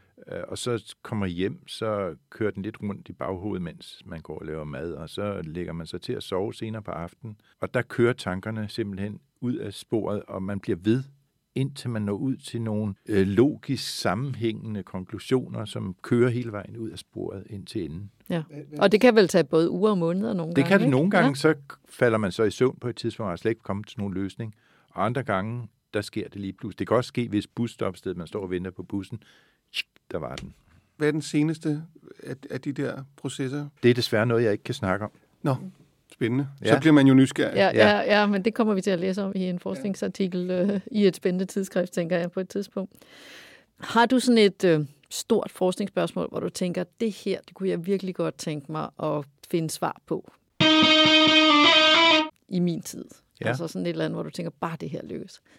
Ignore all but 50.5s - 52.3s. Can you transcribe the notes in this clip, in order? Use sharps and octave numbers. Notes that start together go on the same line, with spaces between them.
D#4
D#4
D#4
D#4
D4
E4
D#4
E4
D#4